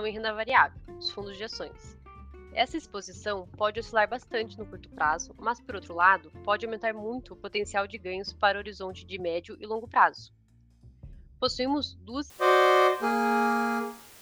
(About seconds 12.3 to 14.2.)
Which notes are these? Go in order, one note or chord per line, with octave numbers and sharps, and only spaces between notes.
F#4 C5 D5 D#5
A#3 G#4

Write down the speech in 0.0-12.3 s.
em renda variável, os fundos de ações. Essa exposição pode oscilar bastante no curto prazo, mas, por outro lado, pode aumentar muito o potencial de ganhos para o horizonte de médio e longo prazo. Possuímos duas